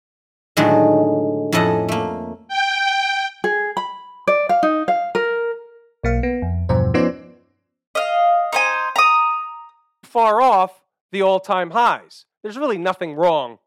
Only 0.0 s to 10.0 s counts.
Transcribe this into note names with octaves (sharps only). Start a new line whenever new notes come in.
A2 D3 D#3 F#3 G#3 F#4
F2 A2 C#4 A4 D#5 F#5
A3 A#3
G5
G#4
B5
D5
F5
D#4
F5
A#4
B1 A#3 F5
B3
F2
E2 G2 B2 F3 C5
F3 B3 C#4 D#4 C5 D5
D#5 F5
D#4 C5 G#5
A#5 D#6